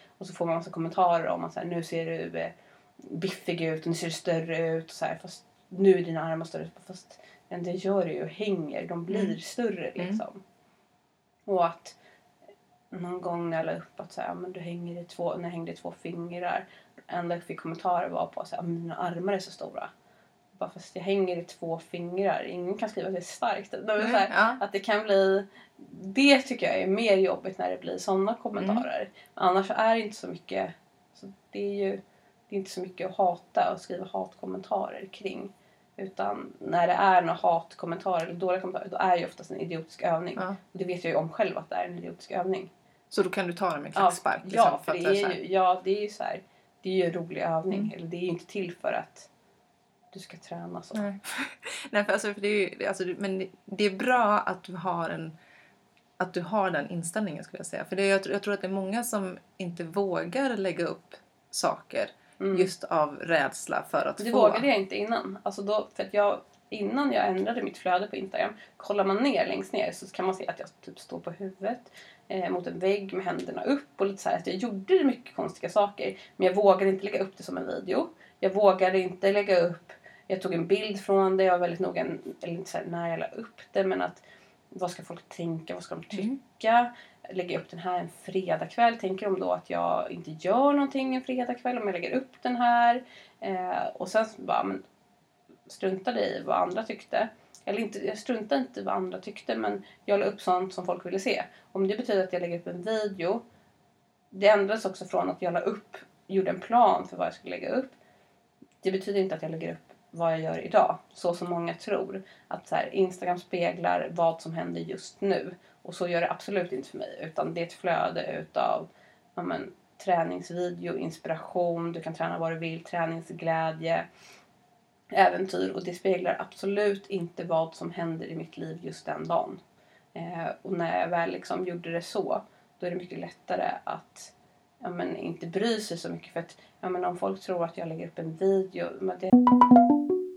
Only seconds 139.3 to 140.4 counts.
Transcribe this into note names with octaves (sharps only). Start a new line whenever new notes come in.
B3
B5
B3
B5
B3 F5
D4
F#4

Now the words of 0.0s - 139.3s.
Och så får man massa kommentarer om att så här, nu ser du eh, biffig ut och nu ser du större ut och så här, fast nu är dina armar större. Fast men det gör det ju, hänger, de blir Mm. större Mm. liksom. Och att någon gång när jag la upp att så här, men du hänger i två, när jag hängde i två fingrar. enda jag fick kommentarer var på att mina armar är så stora. Bara fast jag hänger i två fingrar. Ingen kan skriva att det är starkt. Det här, Ja. att det kan bli... Det tycker jag är mer jobbigt när det blir sådana kommentarer. Annars är det inte så mycket... Så det är ju det är inte så mycket att hata och skriva hatkommentarer kring. Utan när det är några hatkommentarer eller dåliga kommentarer då är det ju oftast en idiotisk övning. Ja. Och det vet jag ju om själv att det är en idiotisk övning. Så då kan du ta dem med en Ja, klackspark? liksom, ja, för det är ju, ja, det är ju så här, det är ju en rolig övning. Mm. Eller det är ju inte till för att du ska träna så. Nej. Nej, för alltså, för det är ju, alltså, men det- det är bra att du har en att du har den inställningen skulle jag säga. För det, jag, tror- jag tror att det är många som inte vågar lägga upp saker Mm. just av rädsla för att Det få. vågade jag inte innan. Alltså då, för jag, innan jag ändrade mitt flöde på Instagram, kollar man ner längst ner så kan man se att jag typ står på huvudet eh, mot en vägg med händerna upp och lite så här, att jag gjorde mycket konstiga saker. Men jag vågade inte lägga upp det som en video. Jag vågade inte lägga upp jag tog en bild från det. Jag var väldigt noga, eller inte så här, när jag la upp det, men att vad ska folk tänka? Vad ska de tycka? Lägger jag upp den här en fredagkväll? Tänker de då att jag inte gör någonting en fredagkväll om jag lägger upp den här? Eh, och sen bara, men struntade i vad andra tyckte. Eller inte, jag struntade inte i vad andra tyckte men jag la upp sånt som folk ville se. Om det betyder att jag lägger upp en video. Det ändrades också från att jag la upp, gjorde en plan för vad jag skulle lägga upp. Det betyder inte att jag lägger upp vad jag gör idag. Så som många tror. Att så här, Instagram speglar vad som händer just nu. Och så gör det absolut inte för mig. Utan det är ett flöde utav ja, men, träningsvideo, inspiration, du kan träna vad du vill, träningsglädje, äventyr. Och det speglar absolut inte vad som händer i mitt liv just den dagen. Eh, och när jag väl liksom gjorde det så, då är det mycket lättare att ja, men, inte bry sig så mycket. För att ja, men, om folk tror att jag lägger upp en video, men det